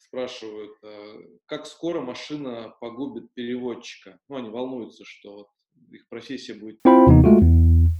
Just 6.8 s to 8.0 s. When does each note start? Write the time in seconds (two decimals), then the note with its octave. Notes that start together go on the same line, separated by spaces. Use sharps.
6.85 C4 E4 F4 C5 G5 B5
7.07 D#2 C3 E3 B3 D#4
7.24 G#3 A3 F4 F#4
7.42 E2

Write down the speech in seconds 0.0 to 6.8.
спрашивают, э, как скоро машина погубит переводчика. Ну, они волнуются, что их профессия будет